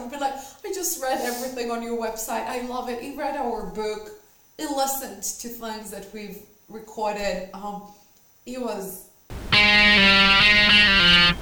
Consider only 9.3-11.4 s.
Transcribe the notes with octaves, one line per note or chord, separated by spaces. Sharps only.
G#3
G3
G#3
G#3
G3
F3